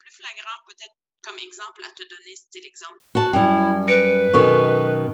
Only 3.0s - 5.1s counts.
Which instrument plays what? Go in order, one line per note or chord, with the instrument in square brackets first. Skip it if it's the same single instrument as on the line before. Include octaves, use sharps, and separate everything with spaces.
[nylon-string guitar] F#4 A5
[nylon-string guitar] F#2 G3 [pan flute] E4 [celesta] G5
[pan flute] B4 [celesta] A#6 C#7 D7
[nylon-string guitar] F#2 B2 D#3 [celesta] A4 C#6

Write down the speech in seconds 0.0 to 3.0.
plus flagrant, peut-être, comme exemple à te donner, c'était l'exemple